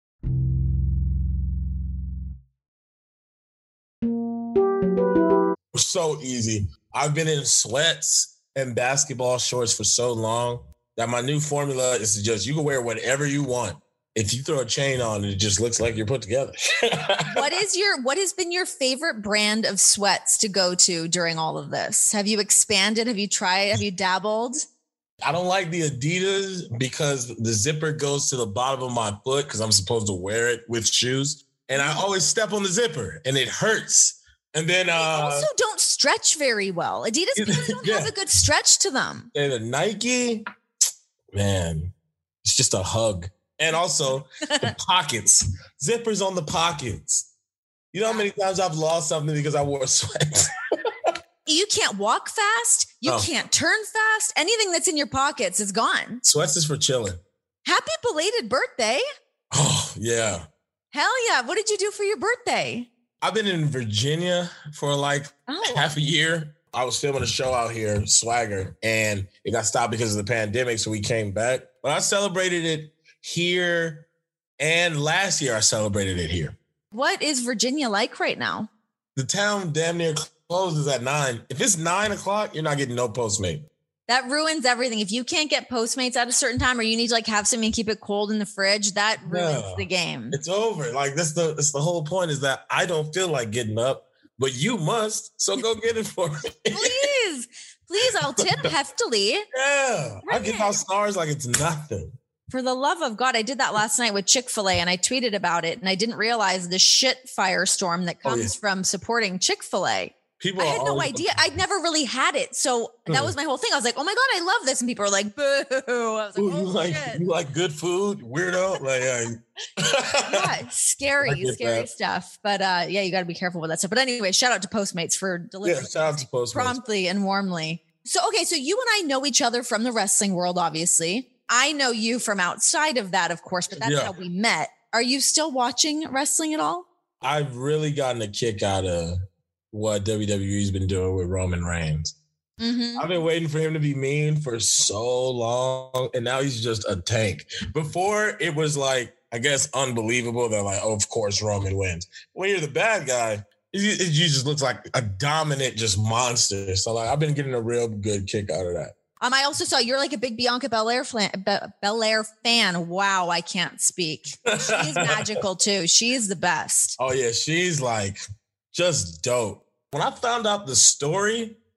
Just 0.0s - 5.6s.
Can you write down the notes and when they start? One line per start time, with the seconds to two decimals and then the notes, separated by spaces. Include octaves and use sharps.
0.23 C2 F2
4.02 A#3
4.56 G4
4.82 F#3
4.97 B4
5.15 E4
5.30 G4